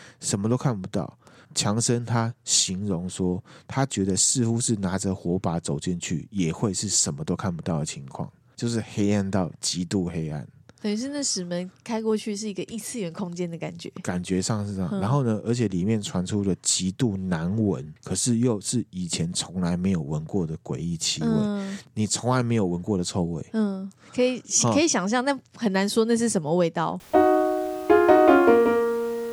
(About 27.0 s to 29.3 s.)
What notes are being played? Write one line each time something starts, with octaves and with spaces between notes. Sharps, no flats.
D#4 F#4
F4 G#4
D#4 F#4
C#4 F4
A#3
A#3